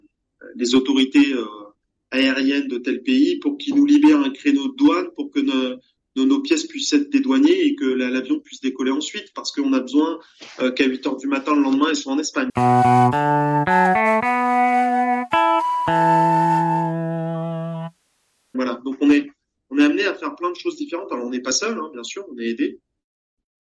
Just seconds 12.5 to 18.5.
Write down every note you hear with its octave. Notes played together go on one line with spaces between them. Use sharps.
B2 F#5
B2
D3 A5
F#3 A5
F#5
A3
E5
B3 F#5
E4 A5
B5
E3 A5